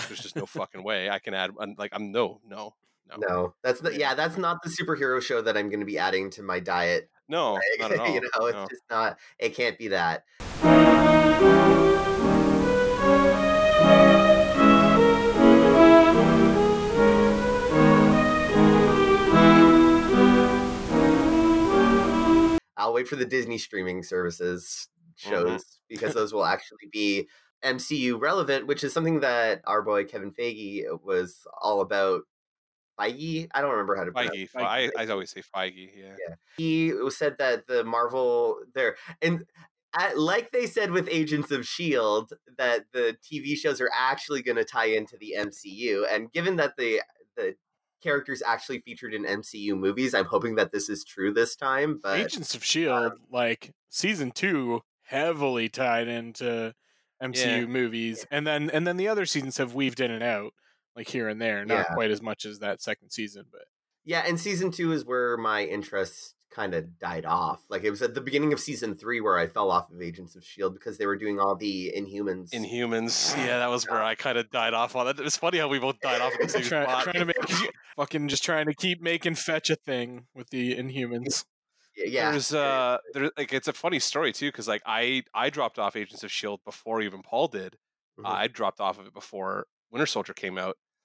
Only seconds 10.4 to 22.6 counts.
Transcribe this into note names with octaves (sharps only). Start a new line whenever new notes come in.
E3 A#3 C#4 D#4
D#4
E3 G3 C#4 G4
G4
D#3 G3 A#3 C#4
B4
G3 C#4 C#5
D#5
E3 G3 C#4
E3 G#3 C#4 E5
A#4
E3 A#3 C#4 G#4
E4
E3 G3 A#3 G4
G#4
D#3 G#3 C#4 A#4
B4
D#3 G#3 B3 C#5
D#5
D#3 G#3 B3 G#4
G4
E3 G#3 B3 E4
E4
G3 B3 G4
E3 A#3 C#4 D#4
E4
G3 A#3 C#4 G4
E4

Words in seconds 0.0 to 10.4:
There's just no fucking way I can add. I'm like I'm no, no, no, No, that's the yeah, that's not the superhero show that I'm going to be adding to my diet. no, not at all. you know, it's no. just not. It can't be that.